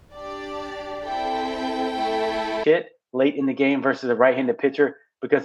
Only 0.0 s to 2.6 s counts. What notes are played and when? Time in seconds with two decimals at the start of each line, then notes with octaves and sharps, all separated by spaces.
0.14 D4 G4 D5
1.03 C4 E4 A4 G5
1.94 A3 E4 A4